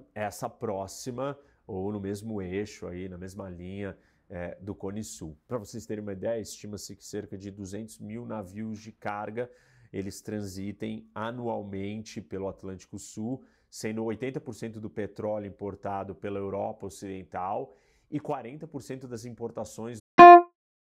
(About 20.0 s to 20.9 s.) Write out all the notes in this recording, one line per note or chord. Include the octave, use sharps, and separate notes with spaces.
F4